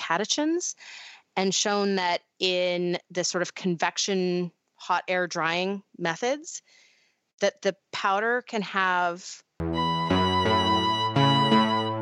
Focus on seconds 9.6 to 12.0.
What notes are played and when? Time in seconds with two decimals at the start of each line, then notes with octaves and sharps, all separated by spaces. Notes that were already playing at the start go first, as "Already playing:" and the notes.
Already playing: E2
9.75 B5
10.10 F#2 B5
10.45 A2
11.16 C#3 B5
11.52 A2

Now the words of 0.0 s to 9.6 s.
catechins, and shown that in the sort of convection hot air drying methods, that the powder can have